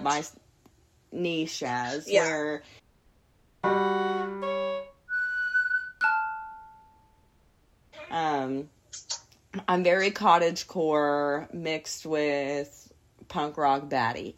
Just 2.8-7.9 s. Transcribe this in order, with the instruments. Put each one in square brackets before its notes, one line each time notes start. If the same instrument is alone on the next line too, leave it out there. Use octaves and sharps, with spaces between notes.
[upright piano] G3 [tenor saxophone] F#4
[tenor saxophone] C#5
[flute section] F#6
[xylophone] A5 F6 F#6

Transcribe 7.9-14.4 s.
um, I'm very cottage core mixed with punk rock baddie.